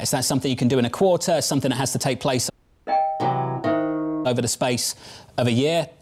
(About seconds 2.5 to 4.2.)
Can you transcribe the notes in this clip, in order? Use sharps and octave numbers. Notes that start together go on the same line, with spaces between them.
A#4 D#5 G5
C3 E3 F#3
D#3 C5 E5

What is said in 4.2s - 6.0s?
over the space of a year?